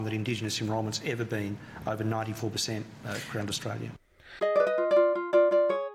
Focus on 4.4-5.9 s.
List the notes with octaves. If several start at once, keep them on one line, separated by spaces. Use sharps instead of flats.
G#4 D#5
B4 D5
D#5
F4
D5
F4
F4
F4 D5
F4 D5
G#4 C#5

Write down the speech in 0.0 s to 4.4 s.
that Indigenous enrolment's ever been over 94% uh, around Australia.